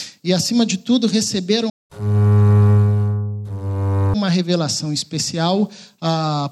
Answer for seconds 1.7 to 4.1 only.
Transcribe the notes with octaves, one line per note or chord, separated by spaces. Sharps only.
G#2
G2